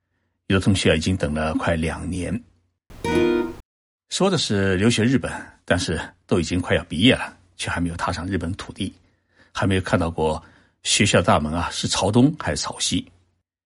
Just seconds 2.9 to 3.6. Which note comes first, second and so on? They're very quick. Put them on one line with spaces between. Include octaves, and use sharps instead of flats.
A#4 B3 D#4 F4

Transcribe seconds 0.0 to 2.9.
有的同学已经等了快两年，